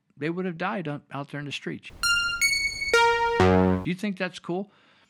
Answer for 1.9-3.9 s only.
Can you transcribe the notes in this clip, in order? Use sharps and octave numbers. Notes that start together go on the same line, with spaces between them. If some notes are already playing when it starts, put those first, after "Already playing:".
F6
C#7
A#4
F#2